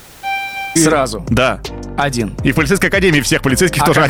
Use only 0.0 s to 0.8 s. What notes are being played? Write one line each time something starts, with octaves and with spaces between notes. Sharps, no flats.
G5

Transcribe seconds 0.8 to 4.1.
Сразу. Да. Один. И в полицейской академии всех полицейских а тоже как...